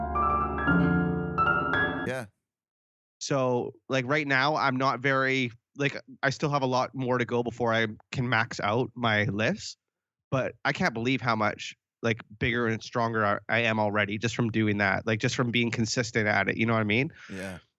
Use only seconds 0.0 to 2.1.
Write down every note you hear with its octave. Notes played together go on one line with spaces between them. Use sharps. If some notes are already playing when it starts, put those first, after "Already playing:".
Already playing: D2 F5
D6
E6
D6
E6
G#6
F2 D3 F3 F6
E6
F6
G#6